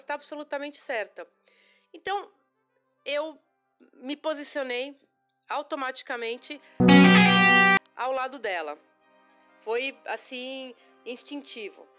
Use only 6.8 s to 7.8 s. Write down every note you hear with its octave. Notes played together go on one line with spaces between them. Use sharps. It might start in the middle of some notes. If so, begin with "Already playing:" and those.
Already playing: B2 F#3 B3
C#4
G4
G#4
G4